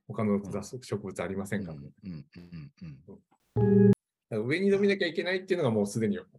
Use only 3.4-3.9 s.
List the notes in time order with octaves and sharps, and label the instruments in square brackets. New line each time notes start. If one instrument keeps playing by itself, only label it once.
[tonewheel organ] A#2 G3 G#4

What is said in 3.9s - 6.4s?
だから上に伸びなきゃいけないっていうのがもうすでに